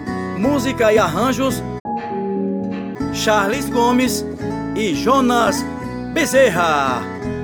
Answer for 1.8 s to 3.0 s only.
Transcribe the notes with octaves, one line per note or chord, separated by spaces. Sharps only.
A#3 G#5
G3
C#4
A#3